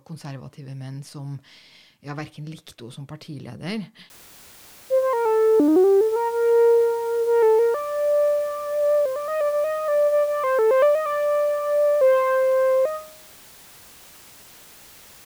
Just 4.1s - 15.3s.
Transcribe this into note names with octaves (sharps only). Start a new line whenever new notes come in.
C5
C5
A#4
A4
D4
D#4
F#4
G4
A4
A4
A#4
A#4
A#4
A4
A#4
D5
C5
D5
D#5
D5
D5
D#5
D5
D5
D5
C5
A4
C5
D5
D#5
D5
C5
D#5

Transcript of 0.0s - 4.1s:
konservative menn som ja, verken likte henne som partileder,